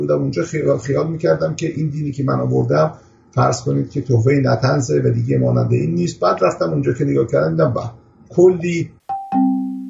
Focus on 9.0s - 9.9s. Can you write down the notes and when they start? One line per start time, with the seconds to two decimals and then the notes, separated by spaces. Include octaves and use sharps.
9.09 G5
9.32 G3 C4 G5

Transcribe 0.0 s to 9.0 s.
بودم اونجا خیال, خیال می‌کردم که این دینی که من آوردم فرض کنید که توفه نتنزه و دیگه مانند این نیست. بعد رفتم اونجا که نگاه کردم دیدم با کلی